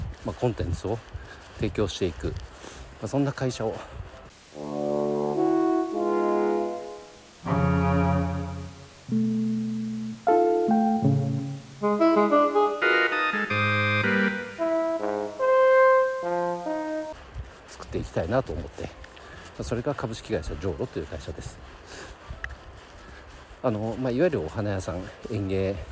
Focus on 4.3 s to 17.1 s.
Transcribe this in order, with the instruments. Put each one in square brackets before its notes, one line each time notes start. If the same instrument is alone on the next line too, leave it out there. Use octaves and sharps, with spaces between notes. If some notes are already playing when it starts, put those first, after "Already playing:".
[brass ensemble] D2
E4 F#4
G#3 B3 D#4 F4
[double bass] F2 C#3
[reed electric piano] B2 A3
D#4 F4 A4 F5
A3 G5
A2 C#3
[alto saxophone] G#3
E4
G#3
D4
G#4
[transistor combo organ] F4 F#4 A#4 B4 D#5 F5
D#4 A5 D#6
G#3 A4
G#2 C5 D6 D#6
G3 A#3 B4
[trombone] E4
G#2
C5
F3
D#4